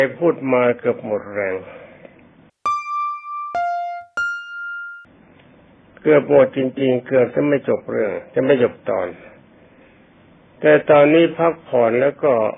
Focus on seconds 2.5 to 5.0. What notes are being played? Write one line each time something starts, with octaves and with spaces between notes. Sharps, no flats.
D6
F5
F6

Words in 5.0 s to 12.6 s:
เกือบหมดจริง ๆ เกือบจะไม่จบเรื่อง จะไม่จบตอนแต่ตอนนี้พักผ่อนแล้วก็